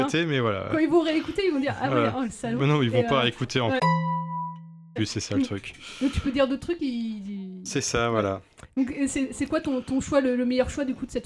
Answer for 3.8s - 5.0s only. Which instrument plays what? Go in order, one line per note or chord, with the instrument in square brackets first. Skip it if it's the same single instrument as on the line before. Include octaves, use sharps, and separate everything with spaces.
[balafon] E3 [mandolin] B5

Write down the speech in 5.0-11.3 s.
plus, c'est ça le truc. Donc tu peux dire d'autres trucs. ils- C'est ça, voilà. Donc et c'est quoi ton, ton choix, le, le meilleur choix du coup de cette